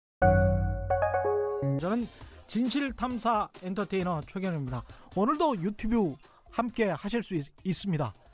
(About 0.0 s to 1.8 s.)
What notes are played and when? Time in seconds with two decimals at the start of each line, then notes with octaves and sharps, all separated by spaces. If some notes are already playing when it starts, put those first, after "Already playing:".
0.22 G#1 F#2 D#3 C#5 F#5
0.90 C#5 F#5
1.02 D#5 G#5
1.14 C#5 F#5
1.25 G#4 C#5
1.62 C#3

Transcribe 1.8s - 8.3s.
저는 진실탐사 엔터테이너 최경령입니다. 오늘도 유튜브 함께 하실 수 있, 있습니다.